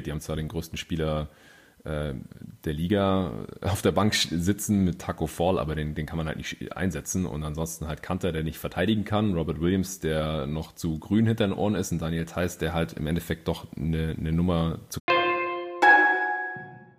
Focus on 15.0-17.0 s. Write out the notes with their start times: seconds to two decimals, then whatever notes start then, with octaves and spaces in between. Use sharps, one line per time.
15.08 F4 C5
15.82 F#4 G#5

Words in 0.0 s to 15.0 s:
Die haben zwar den größten Spieler äh, der Liga auf der Bank sitzen mit Taco Fall, aber den, den kann man halt nicht einsetzen. Und ansonsten halt Kanter, der nicht verteidigen kann, Robert Williams, der noch zu grün hinter den Ohren ist und Daniel Theiss, der halt im Endeffekt doch eine, eine Nummer zu